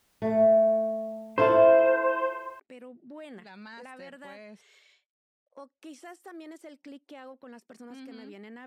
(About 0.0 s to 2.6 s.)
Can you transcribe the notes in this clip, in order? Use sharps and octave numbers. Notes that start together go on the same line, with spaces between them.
A3
E4 F4 A4 C5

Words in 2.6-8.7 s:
pero buena. La, la verdad. Pues. O quizás también es el clic que hago con las personas que me vienen a